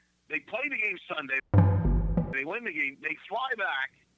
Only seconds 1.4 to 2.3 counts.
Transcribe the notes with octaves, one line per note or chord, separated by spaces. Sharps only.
G2 E3
G1
E3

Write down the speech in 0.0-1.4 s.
They play the game Sunday.